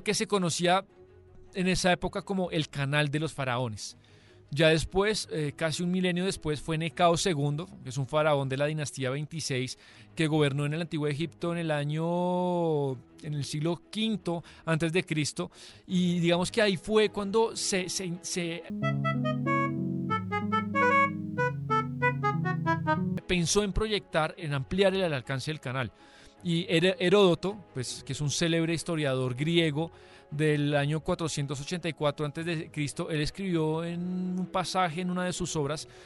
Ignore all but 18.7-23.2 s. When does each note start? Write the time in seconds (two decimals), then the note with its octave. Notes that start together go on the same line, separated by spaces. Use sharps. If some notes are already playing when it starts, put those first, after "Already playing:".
Already playing: G#3
18.82 C#3 E5
19.04 E5
19.15 B3
19.24 D#5
19.46 E4 C#5
19.78 F#3
20.10 G#2 A4
20.31 G#4
20.42 G#3
20.52 A4
20.74 D#4 C#5
20.82 B4
20.90 C#5
21.05 E3
21.38 C#3 B4
21.70 B3 A4
22.02 C#3 B4
22.23 G#4
22.34 E3
22.45 F#4
22.65 G#2 E4
22.87 D#4
22.97 F#3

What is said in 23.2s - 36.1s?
pensó en proyectar, en ampliar el alcance del canal. Y Heródoto, pues, que es un célebre historiador griego del año 484 a.C., él escribió en un pasaje en una de sus obras